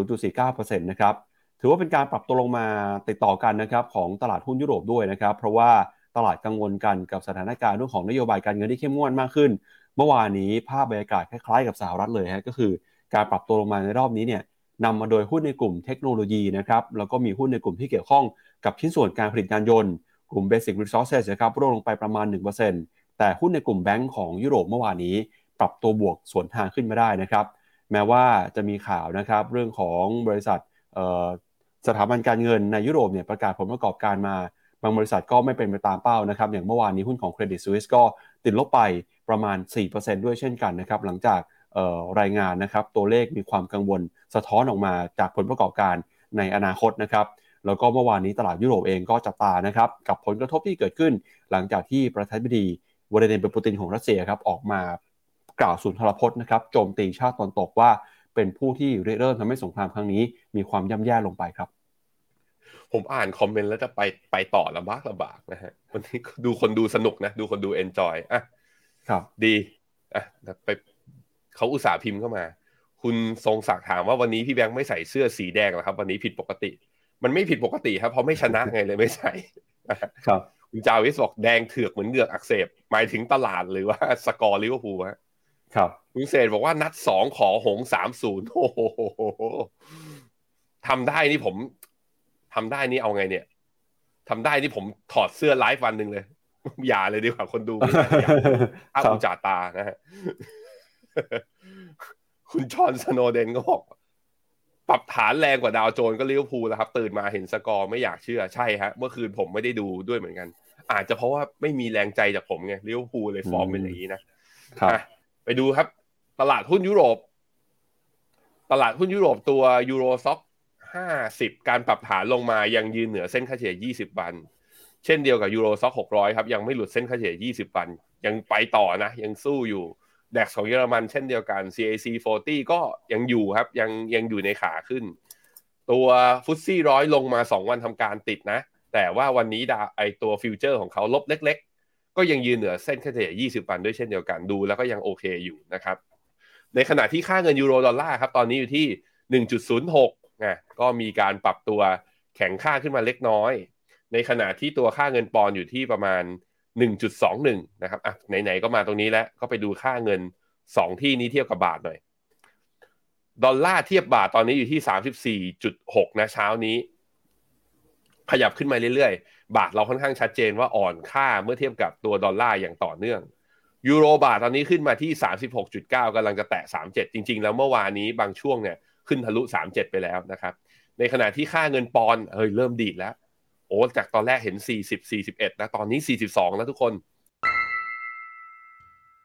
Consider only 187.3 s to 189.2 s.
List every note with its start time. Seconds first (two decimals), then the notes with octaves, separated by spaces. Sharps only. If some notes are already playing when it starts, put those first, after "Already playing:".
187.43 E6 B6 C7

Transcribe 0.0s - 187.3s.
0.49%นะครับ ถือว่าเป็นการปรับตัวลงมาติดต่อกันนะครับของตลาดหุ้นยุโรปด้วยนะครับ เพราะว่าตลาดกังวลกันกับสถานการณ์เรื่องของนโยบายการเงินที่เข้มงวดมากขึ้นเมื่อวานนี้ภาพบรรยากาศคล้ายๆกับสหรัฐเลยฮะก็คือการปรับตัวลงมาในรอบนี้เนี่ยนำมาโดยหุ้นในกลุ่มเทคโนโลยีนะครับแล้วก็มีหุ้นในกลุ่มที่เกี่ยวข้องกับชิ้นส่วนการผลิตยานยนต์ กลุ่ม Basic Resources นะครับร่วงลงไปประมาณ 1%แต่หุ้นในกลุ่มแบงก์ของยุโรปเมื่อวานนี้ ปรับตัวบวกสวนทางขึ้นมาได้นะครับแม้ว่าจะมีข่าวนะครับเรื่องของบริษัทสถาบันการเงินในยุโรปเนี่ยประกาศผลประกอบการมา บางบริษัทก็ไม่เป็นไปตามเป้านะครับอย่างเมื่อวานนี้หุ้นของ Credit Suisse ก็ ติดลบไปประมาณ 4%ด้วยเช่นกันนะครับหลังจาก รายงานนะครับตัวเลขมีความกังวลสะท้อนออกมาจากผลประกอบการในอนาคตนะครับแล้วก็เมื่อวานนี้ตลาดยุโรปเองก็จับตานะครับกับผลกระทบที่เกิดขึ้นหลังจากที่ประธานาธิบดีวลาดิเมียร์ปูตินของรัสเซียครับออกมากล่าวสุนทรพจน์นะครับโจมตีชาติตะวันตกว่าเป็นผู้ที่เริ่มทำให้สงครามครั้งนี้มีความย่ำแย่ลงไปครับ ผมอ่าน comment แล้วจะไป ไปต่อลำบากลำบากนะฮะวันนี้ดูคนดูสนุกนะ ดูคนดู enjoy อะ ครับ ดีอะไปเขาอุตส่าห์พิมพ์เข้ามาคุณทรงศักดิ์ถามว่าวันนี้พี่แบงค์ไม่ใส่เสื้อสีแดงหรอครับ วันนี้ผิดปกติมันไม่ผิดปกติครับเพราะไม่ชนะไงเลยไม่ใส่ครับคุณจาวิสบอกแดงเถือกเหมือนเหงือกอักเสบหมายถึงตลาดหรือว่าสกอร์ลิเวอร์พูลฮะครับคุณเศษบอกว่านัดสองขอหงสามศูนย์โอ้โหทำได้นี่ผมทำได้นี่เอาไงเนี่ยทำได้นี่ผมถอดเสื้อไลฟ์วันหนึ่งเลยอย่าเลยดีกว่าคนดูไม่ได้อย่าอ้าอุจจาตานะฮะคุณชอนสโนเดนก็บอกปรับฐานแรงกว่าดาวโจนส์ก็ลิเวอร์พูลแล้วครับ ตื่นมาเห็นสกอร์ไม่อยากเชื่อใช่ฮะเมื่อคืนผมไม่ได้ดูด้วยเหมือนกันอาจจะเพราะว่าไม่มีแรงใจจากผมไงลิเวอร์พูลเลยฟอร์มเป็นอย่างนี้นะครับไปดูครับตลาดหุ้นยุโรป ตลาดหุ้นยุโรปตัว Euro Stoxx ห้าสิบการปรับฐานลงมายังยืนเหนือเส้นค่าเฉลี่ยยี่สิบวัน เช่นเดียวกับ Euro Stoxx หกร้อยครับ ยังไม่หลุดเส้นค่าเฉลี่ยยี่สิบวัน ยังไปต่อนะ ยังสู้อยู่ DAX ของเยอรมันเช่นเดียวกัน CAC 40 ก็ ยังอยู่ครับ ยังยังอยู่ในขาขึ้นตัว FTSE ร้อยลงมาสองวันทำการติดนะ แต่ว่าวันนี้ดาไอตัว future ของเขาลบเล็ก ก็ยังยืนเหนือเส้นค่าเฉลี่ย 20 วันด้วยเช่นเดียวกันดู แล้วก็ยังโอเคอยู่นะครับ ในขณะที่ค่าเงินยูโรดอลลาร์ครับตอนนี้อยู่ที่ 1.06นะก็มีการปรับตัว แข็งค่าขึ้นมาเล็กน้อยในขณะที่ตัวค่าเงินปอนด์อยู่ที่ประมาณ 1.21 นะครับอะไหนๆก็มาตรงนี้แล้วก็ไปดูค่าเงิน 2 ที่นี้เทียบกับบาทหน่อย ดอลลาร์เทียบบาทตอนนี้อยู่ที่ 34.6 นะเช้านี้ ขยับขึ้นมาเรื่อยๆ บาทเราค่อนข้างชัดเจนว่าอ่อนค่าเมื่อเทียบกับตัวดอลลาร์อย่างต่อเนื่องยูโรบาทตอนนี้ขึ้นมาที่ 36.9กำลังจะแตะ 37 จริง ๆ แล้วเมื่อวานนี้บางช่วงเนี่ย ขึ้นทะลุ 37 ไปแล้วนะครับ ในขณะที่ค่าเงินปอนเฮ้ยเริ่มดีดแล้ว โอ้จากตอนแรกเห็น 40 41นะตอนนี้ 42 แล้วทุกคน